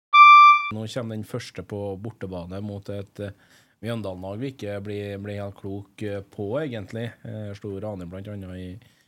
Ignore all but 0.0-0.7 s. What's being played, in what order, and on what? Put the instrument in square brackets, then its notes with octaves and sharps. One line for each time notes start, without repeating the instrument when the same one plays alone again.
[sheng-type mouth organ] D6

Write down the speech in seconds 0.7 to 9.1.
Nå kommer den første på bortebane mot et eh, Mjøndalen-lag vi ikke blir, blir helt klok eh, på, egentlig. Eh, Slo Ranheim annet i,